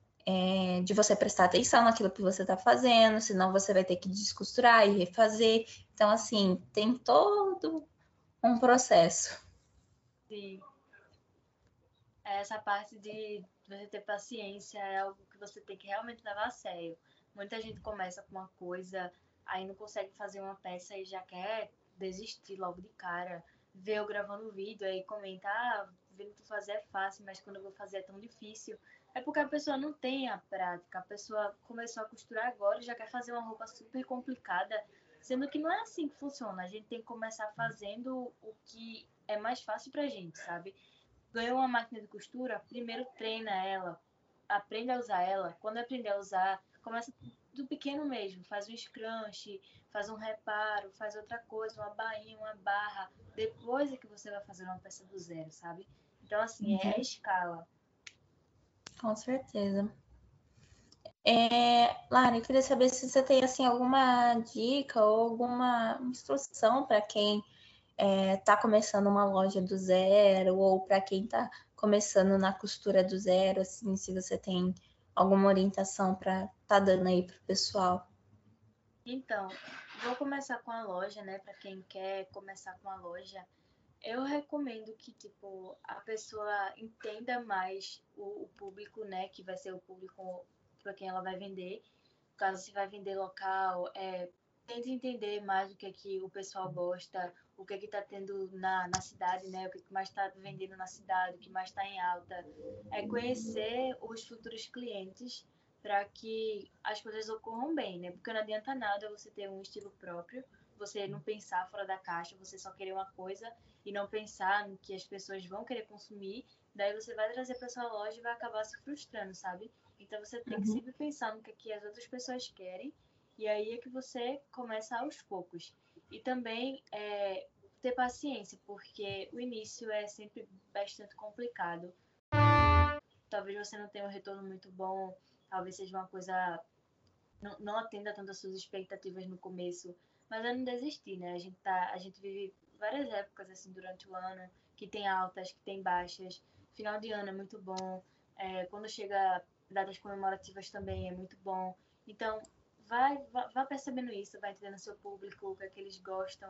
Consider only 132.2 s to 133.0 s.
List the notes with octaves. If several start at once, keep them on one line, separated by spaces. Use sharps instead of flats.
A2 D4
E2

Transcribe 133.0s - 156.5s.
Talvez você não tenha um retorno muito bom, talvez seja uma coisa. Não, não atenda tanto às suas expectativas no começo, mas é não desistir, né? A gente, tá, a gente vive várias épocas assim durante o ano, que tem altas, que tem baixas. Final de ano é muito bom, é, quando chega datas comemorativas também é muito bom. Então, vai, vai, vai percebendo isso, vai entendendo seu público, o que é que eles gostam,